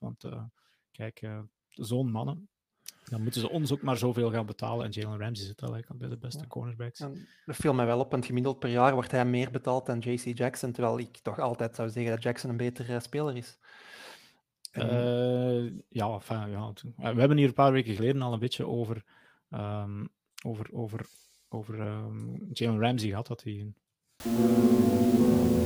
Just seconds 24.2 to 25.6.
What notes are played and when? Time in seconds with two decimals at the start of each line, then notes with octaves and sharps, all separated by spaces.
24.25 A#2
24.36 B2
24.41 A#2
24.57 A2
24.73 G2
24.88 B2
25.00 A#2
25.10 A2
25.20 E2
25.31 F2